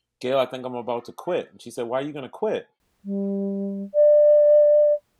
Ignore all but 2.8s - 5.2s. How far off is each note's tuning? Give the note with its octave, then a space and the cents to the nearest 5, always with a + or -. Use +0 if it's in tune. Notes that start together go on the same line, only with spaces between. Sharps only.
G3 +15
D5 +20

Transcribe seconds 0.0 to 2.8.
Gail, I think I'm about to quit. And she said, Why are you going to quit?